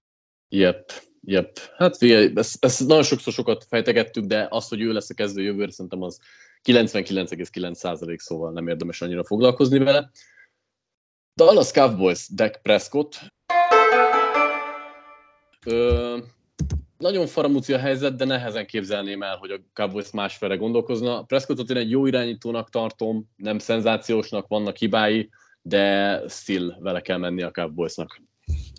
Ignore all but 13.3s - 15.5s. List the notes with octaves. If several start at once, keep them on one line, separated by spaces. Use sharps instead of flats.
F4
A4 C5 E5
B3
E4 A4
D4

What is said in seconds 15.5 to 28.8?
Ö, nagyon faramúci a helyzet, de nehezen képzelném el, hogy a Cowboys másfele gondolkozna. Prescottot én egy jó irányítónak tartom, nem szenzációsnak, vannak hibái, de still vele kell menni a Cowboysnak.